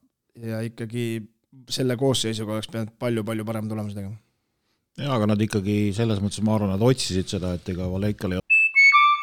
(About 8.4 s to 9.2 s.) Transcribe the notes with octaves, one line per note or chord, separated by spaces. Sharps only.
E7
C#7
D6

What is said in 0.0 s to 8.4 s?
ja ikkagi selle koosseisuga oleks pidanud palju-palju parema tulemuse tegema jaa, aga nad ikkagi selles mõttes, ma arvan, nad otsisid seda, et ega Valeikal ei